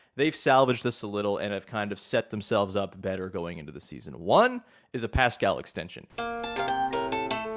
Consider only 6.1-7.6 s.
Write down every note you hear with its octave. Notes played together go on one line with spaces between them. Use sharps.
A#3
A5
C3 F5
G5
A2 A#4
A4
A3 A4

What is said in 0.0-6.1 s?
they've salvaged this a little and have kind of set themselves up better going into the season. One is a Pascal extension.